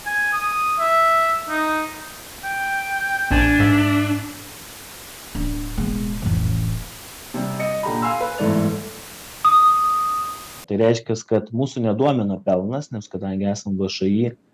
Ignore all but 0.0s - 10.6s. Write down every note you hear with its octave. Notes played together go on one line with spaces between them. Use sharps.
G#5
D#6
E5
D#4
G5
A#1 D4 G#5
G#2 E5
D1 D4
B2 G#3
A1 F2
C3 G3
D#5 C#7
A#2 D3 G4 A#5 B5
F5 G#5 C6 E6
B4
G1 G#2 E3 A3 D5 F7
D#6